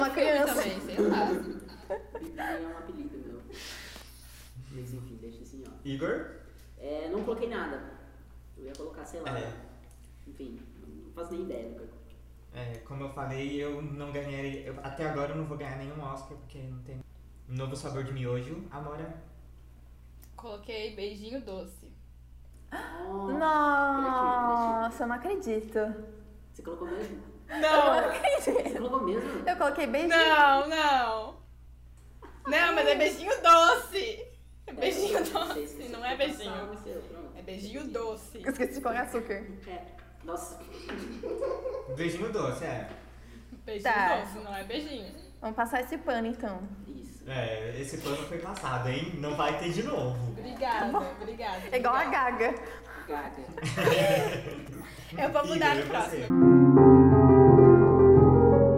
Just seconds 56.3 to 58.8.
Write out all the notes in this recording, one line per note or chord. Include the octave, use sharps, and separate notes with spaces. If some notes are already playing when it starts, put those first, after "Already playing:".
Already playing: F3 C4
C#3 F4
F2 G4
C3 G#4
G4
F1 F4
G4
F4
F2 G4
G4
F1 G#4
A#4
G#3 C#5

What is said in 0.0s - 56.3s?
um uma filme criança. também, sei lá. Bibi é um apelido meu. Mas enfim, deixa assim, ó. Igor? É, não coloquei nada. Eu ia colocar, sei lá. É. Enfim, não faço nem ideia do que eu. É, como eu falei, eu não ganhei. eu- até agora eu não vou ganhar nenhum Oscar, porque não tem. Novo sabor de miojo. Amora. Coloquei beijinho doce. Oh, Nossa, eu não acredito. Você colocou mesmo? Eu não acredito. Você colocou mesmo? Eu coloquei beijinho. não, não. Não, mas é beijinho doce. É beijinho doce, não é beijinho. É beijinho doce. Eu Esqueci de colocar açúcar. É. Nossa. Beijinho doce, é. Beijinho Tá. doce, não é beijinho. Vamos passar esse pano então. Isso. É, esse plano foi passado, hein? Não vai ter de novo. Obrigada, obrigada. É igual a. Gaga. Gaga. Eu vou mudar no e próximo, eu